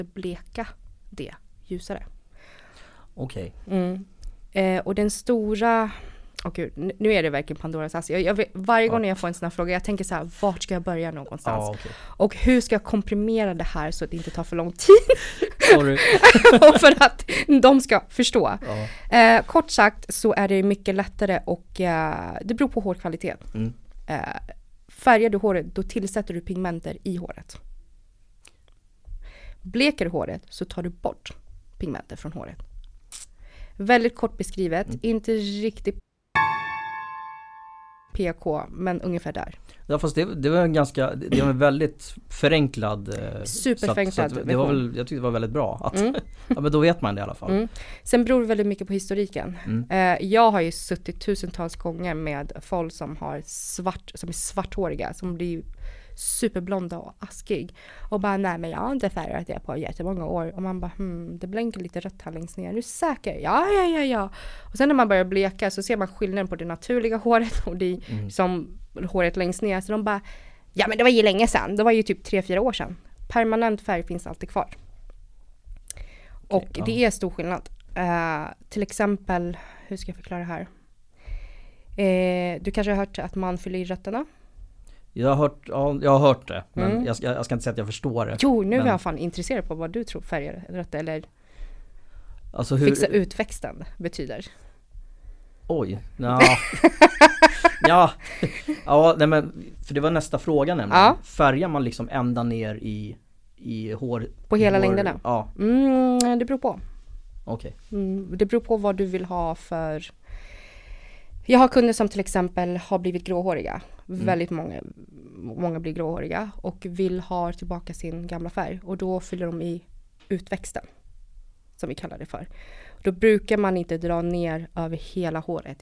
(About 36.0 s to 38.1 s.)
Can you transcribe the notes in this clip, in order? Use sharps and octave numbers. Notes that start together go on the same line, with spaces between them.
A5 C6 C#6 G#6 A6 C#7